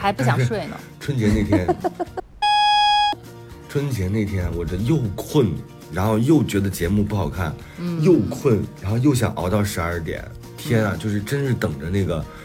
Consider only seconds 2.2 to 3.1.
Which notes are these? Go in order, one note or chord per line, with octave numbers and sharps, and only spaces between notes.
G#5